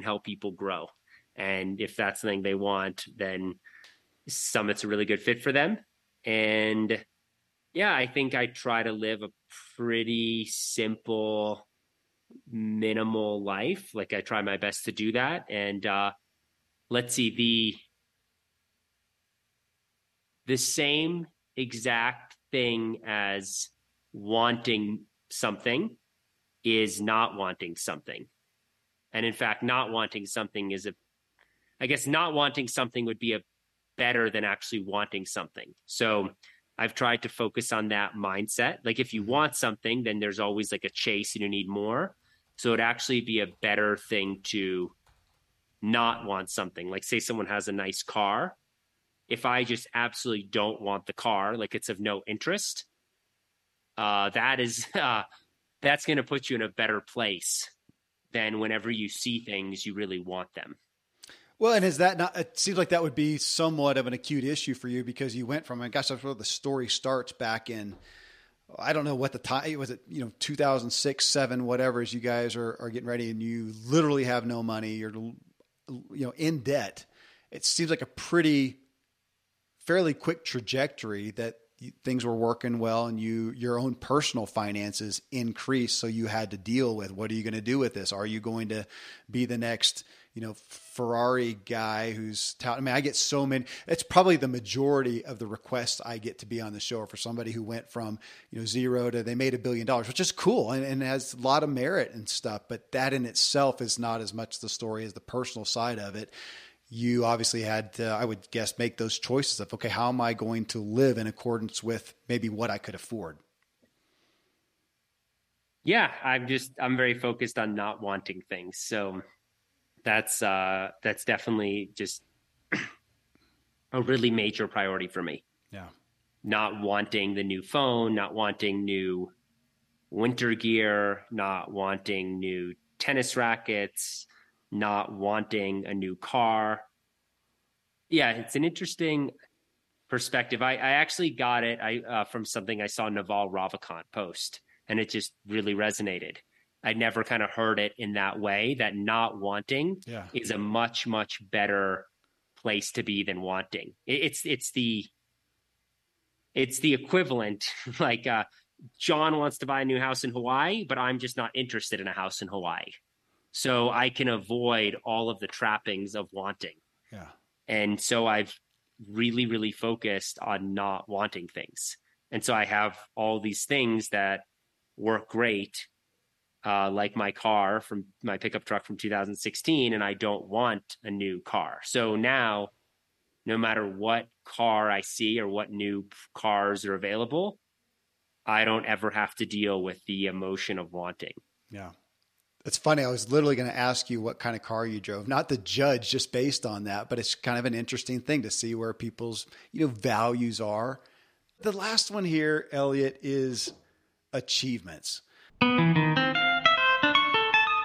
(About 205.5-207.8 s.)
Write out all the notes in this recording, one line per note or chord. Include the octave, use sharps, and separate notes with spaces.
B3
E3
D#3
C4
F5
E5
C5
D4
C#6
A4
A5
D#6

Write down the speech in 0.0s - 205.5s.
help people grow. And if that's something they want, then Summit's a really good fit for them. And yeah, I think I try to live a pretty simple, minimal life. Like I try my best to do that. And uh, let's see, the the same exact thing as wanting something is not wanting something. And in fact, not wanting something is a I guess not wanting something would be a better than actually wanting something. So I've tried to focus on that mindset. Like if you want something, then there's always like a chase and you need more. So it'd actually be a better thing to not want something. Like say someone has a nice car. If I just absolutely don't want the car, like it's of no interest, uh, that is uh, that's going to put you in a better place than whenever you see things you really want them. Well, and is that not? It seems like that would be somewhat of an acute issue for you because you went from. I guess that's where the story starts back in. I don't know what the time was. It you know 2006, seven, whatever. As you guys are are getting ready, and you literally have no money. You're you know in debt. It seems like a pretty fairly quick trajectory that things were working well and you your own personal finances increased so you had to deal with what are you going to do with this are you going to be the next you know Ferrari guy who's. I mean, I get so many. It's probably the majority of the requests I get to be on the show for somebody who went from you know zero to they made a billion dollars, which is cool and, and has a lot of merit and stuff. But that in itself is not as much the story as the personal side of it. You obviously had to, I would guess, make those choices of okay, how am I going to live in accordance with maybe what I could afford. Yeah, I'm just I'm very focused on not wanting things. So that's uh, that's definitely just a really major priority for me. Yeah. Not wanting the new phone, not wanting new winter gear, not wanting new tennis rackets, not wanting a new car. Yeah, it's an interesting perspective. I, I actually got it I, uh, from something I saw Naval Ravikant post, and it just really resonated. I never kind of heard it in that way. That not wanting yeah. is a much much better place to be than wanting. It, it's it's the it's the equivalent. like uh, John wants to buy a new house in Hawaii, but I'm just not interested in a house in Hawaii. So I can avoid all of the trappings of wanting. Yeah. And so I've really, really focused on not wanting things. And so I have all these things that work great, uh, like my car from my pickup truck from 2016, and I don't want a new car. So now, no matter what car I see or what new cars are available, I don't ever have to deal with the emotion of wanting. Yeah. It's funny. I was literally going to ask you what kind of car you drove, not the judge just based on that, but it's kind of an interesting thing to see where people's, you know, values are. The last one here, Elliott, is achievements.